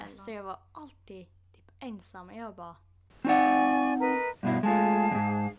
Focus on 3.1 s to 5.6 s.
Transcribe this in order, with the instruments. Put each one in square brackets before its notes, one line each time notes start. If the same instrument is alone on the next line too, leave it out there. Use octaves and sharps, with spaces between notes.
[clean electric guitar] C4 D#4 F#5 [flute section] D5 G#5 C#6
[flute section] A#4 B4 D#5
[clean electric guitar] G2 B2 E4 [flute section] F5
[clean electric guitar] G#3 A3 F4 [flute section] G#4 F5 A5
[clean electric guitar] E2 G#2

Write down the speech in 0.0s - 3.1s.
Sällan. Så jag var alltid typ ensam. Och jag bara,